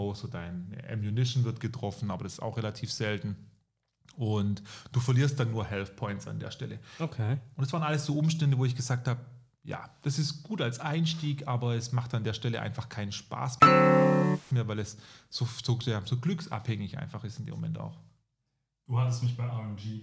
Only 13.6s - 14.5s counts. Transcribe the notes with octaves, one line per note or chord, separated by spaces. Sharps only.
D3 F#3 C4 E6 F#6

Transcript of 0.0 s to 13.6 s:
außer deine Ammunition wird getroffen, aber das ist auch relativ selten. Und du verlierst dann nur Health Points an der Stelle. Okay. Und es waren alles so Umstände, wo ich gesagt habe, ja, das ist gut als Einstieg, aber es macht an der Stelle einfach keinen Spaß